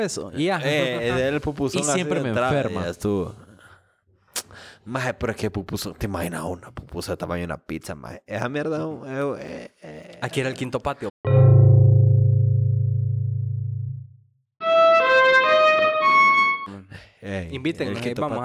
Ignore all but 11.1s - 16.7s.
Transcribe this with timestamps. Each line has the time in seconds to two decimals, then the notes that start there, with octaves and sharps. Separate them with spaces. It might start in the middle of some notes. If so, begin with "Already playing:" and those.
11.25 G#2 C3
14.64 E5
15.02 C5
15.46 D#5
16.02 C#6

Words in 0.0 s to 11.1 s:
eso. Y ya. Eh, el pupusón Y siempre me entrada, enferma. ya estuvo. Maje, pero es que pupusón, te imaginas una pupusa de tamaño de una pizza, maje. Esa mierda, eh, eh, eh, Aquí era el quinto patio,